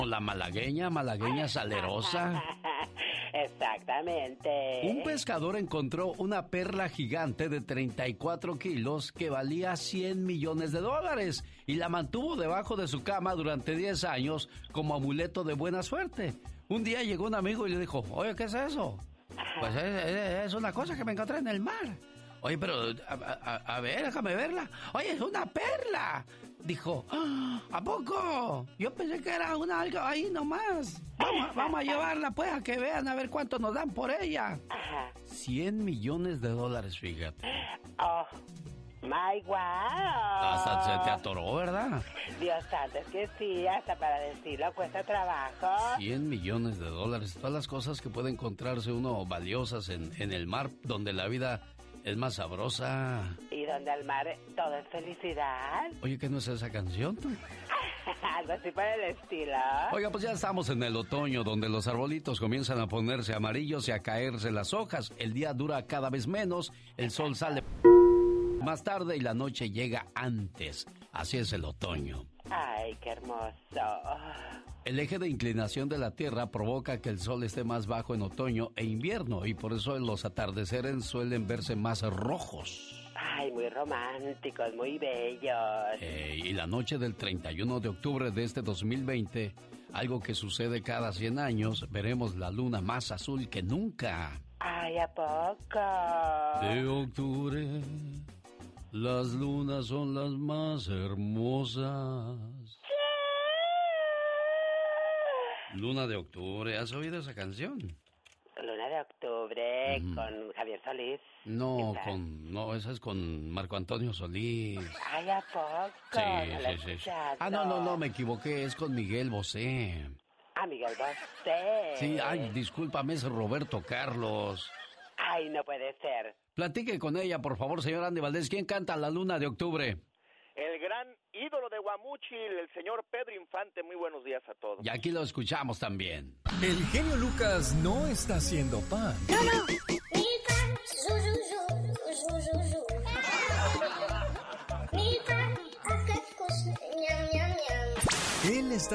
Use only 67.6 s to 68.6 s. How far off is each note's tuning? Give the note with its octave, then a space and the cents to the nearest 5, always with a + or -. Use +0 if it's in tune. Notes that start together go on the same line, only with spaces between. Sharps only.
F4 +15 A#4 +0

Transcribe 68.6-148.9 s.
más tarde y la noche llega antes. Así es el otoño. Ay, qué hermoso. El eje de inclinación de la Tierra provoca que el sol esté más bajo en otoño e invierno y por eso los atardeceres suelen verse más rojos. Ay, muy románticos, muy bellos. y la noche del 31 de octubre de este 2020, algo que sucede cada 100 años, veremos la luna más azul que nunca. Ay, ¿a poco? De octubre, las lunas son las más hermosas. Luna de octubre, ¿has oído esa canción? Luna de octubre con Javier Solís. No, con, no, esa es con Marco Antonio Solís. Ay, ¿a poco? Sí, sí, sí. Ah, no, no, no, me equivoqué, es con Miguel Bosé. Ah, Miguel Bosé. Sí, ay, discúlpame, es Roberto Carlos. Ay, no puede ser. Platique con ella, por favor, señor Andy Valdés. ¿Quién canta La Luna de Octubre? El gran ídolo de Guamuchi, el señor Pedro Infante. Muy buenos días a todos. Y aquí lo escuchamos también. El genio Lucas no está haciendo pan. No, no. Él está